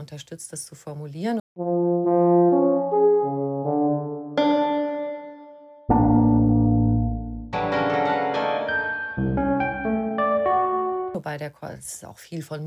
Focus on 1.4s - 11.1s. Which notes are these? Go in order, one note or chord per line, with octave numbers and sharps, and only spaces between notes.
F3
F3
C#4
G#4
C#3
D3
D4
A1 A#3 D4
A2 E3 F#3 G3 D4
C#3 F3 A#3 C#4 D4 A#4
F#3 A4
A4 B4 F5 F#5
A3 A#3 D#4 D5 G#5
G6
C2
C#4
G5
A3
D5
F#4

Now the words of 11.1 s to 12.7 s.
wobei der Kors es ist auch viel von